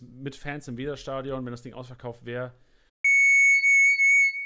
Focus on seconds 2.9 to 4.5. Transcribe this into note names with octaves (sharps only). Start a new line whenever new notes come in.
C#7